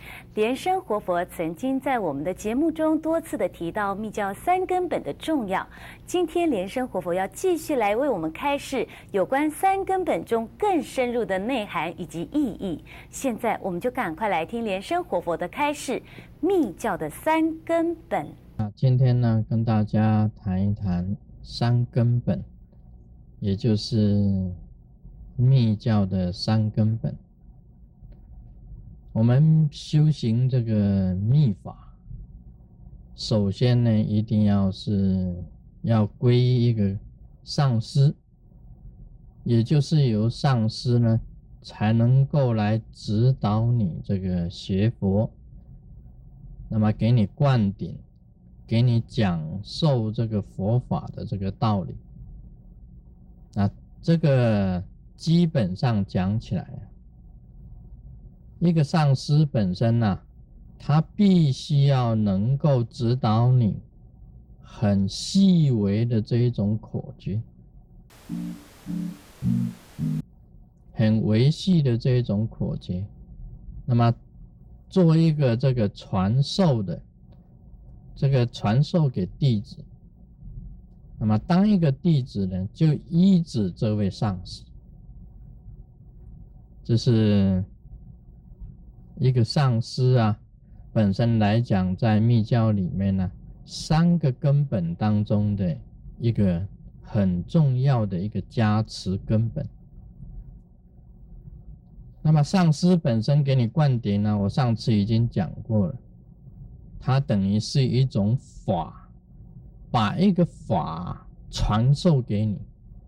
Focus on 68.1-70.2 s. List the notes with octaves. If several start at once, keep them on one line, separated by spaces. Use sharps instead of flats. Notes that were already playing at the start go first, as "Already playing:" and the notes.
F3 A#3 D4
F3 G#3 D4
B2 F#3 A#3
D#3 G#3 B3